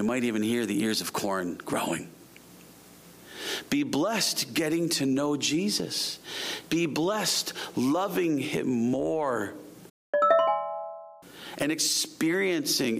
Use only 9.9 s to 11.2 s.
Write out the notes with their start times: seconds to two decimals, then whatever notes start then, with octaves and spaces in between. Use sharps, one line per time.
10.14 D5
10.22 E6
10.30 E5
10.39 C6
10.47 G#5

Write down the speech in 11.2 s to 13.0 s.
and experiencing